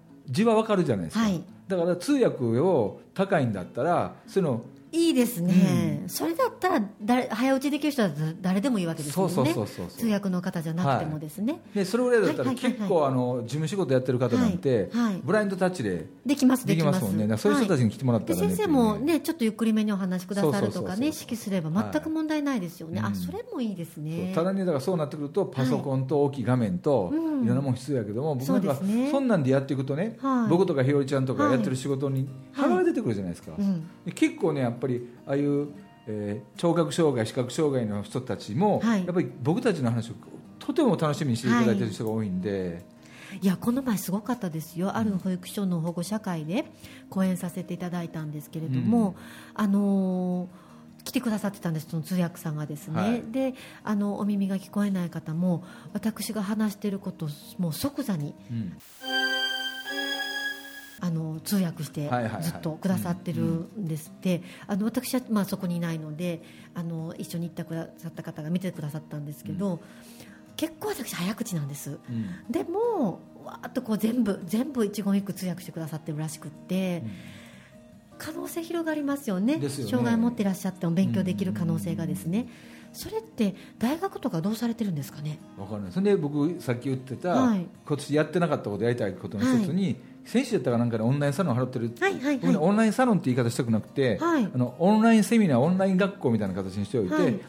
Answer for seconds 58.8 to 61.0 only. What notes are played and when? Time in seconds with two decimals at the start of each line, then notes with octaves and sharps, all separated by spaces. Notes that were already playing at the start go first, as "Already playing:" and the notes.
59.04 C4 G4 G6
59.86 C#4 G4 G#6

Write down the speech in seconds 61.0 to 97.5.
あの通訳してずっとくださってるんですって、あの私は、まあ、そこにいないのであの一緒に行ってくださった方が見てくださったんですけど、結構私早口なんです、うん。でもわーっとこう全部全部一言一句通訳してくださってるらしくって、可能性広がりますよね。ですよね。障害を持っていらっしゃっても勉強できる可能性がですね、それって大学とかどうされてるんですかね？わかんない。それで僕さっき言ってた、はい。今年やってなかったことやりたいことの一つに、先週やったかなんかでオンラインサロン払ってる、はいはいはい。オンラインサロンって言い方したくなくて、はい。あのオンラインセミナーオンライン学校みたいな形にしておいて、はい。